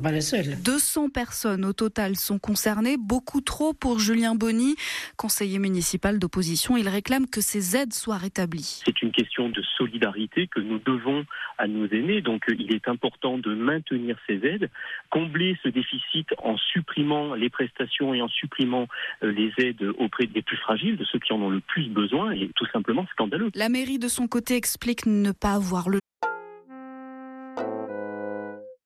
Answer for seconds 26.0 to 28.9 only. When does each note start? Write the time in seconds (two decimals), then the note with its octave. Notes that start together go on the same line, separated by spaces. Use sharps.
26.23 F3 G#4 A#4 A5
26.63 C4
27.57 A2 B3 F#4 C5 E5
27.88 G#2 B4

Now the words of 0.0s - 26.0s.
pas la seule. 200 personnes au total sont concernées, beaucoup trop pour Julien Bonny, conseiller municipal d'opposition. Il réclame que ces aides soient rétablies. C'est une question de solidarité que nous devons à nos aînés, donc il est important de maintenir ces aides, combler ce déficit en supprimant les prestations et en supprimant les aides auprès des plus fragiles, de ceux qui en ont le plus besoin, et tout simplement scandaleux. La mairie de son côté explique ne pas avoir le